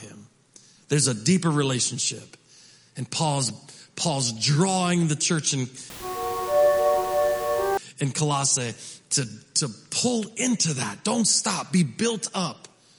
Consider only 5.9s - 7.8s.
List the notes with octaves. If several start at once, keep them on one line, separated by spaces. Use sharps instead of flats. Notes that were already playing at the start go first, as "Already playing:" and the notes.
F#4
A#4
F#4
D5
F#4
A#4
F#4
D5
F#4
A#4
G4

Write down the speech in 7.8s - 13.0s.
in Colossae to, to pull into that. Don't stop. Be built up.